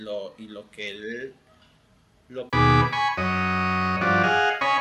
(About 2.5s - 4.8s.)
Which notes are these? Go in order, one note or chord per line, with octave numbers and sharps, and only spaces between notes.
D#2 B2 G#4 B5 D6
G#5 B5 C#6
F#2 C#5 D#5
G2 F3 F#4 D5
G#4 D#5 F5 F#5
C#4 C#5 D#5 G#5 B5